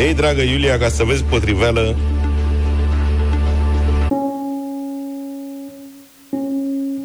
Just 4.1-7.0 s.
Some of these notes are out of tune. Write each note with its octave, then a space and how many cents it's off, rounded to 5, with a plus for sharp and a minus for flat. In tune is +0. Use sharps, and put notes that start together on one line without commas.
C#4 -5
C#4 -20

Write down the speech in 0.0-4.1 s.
Ei, dragă Iulia, ca să vezi potriveală,